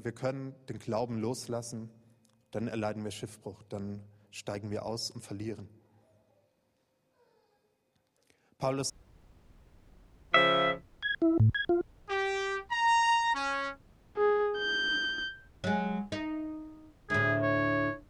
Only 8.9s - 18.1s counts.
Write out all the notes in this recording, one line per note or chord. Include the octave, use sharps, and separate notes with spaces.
C#3 F3 E5
G#6
E4
A2
G#6
F4
G4
A#5
C#4
G#4
G6
F#3 G#3
D#4
D2 A2 G#4
C#5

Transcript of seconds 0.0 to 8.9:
wir können den Glauben loslassen, dann erleiden wir Schiffbruch, dann steigen wir aus und verlieren. Paulus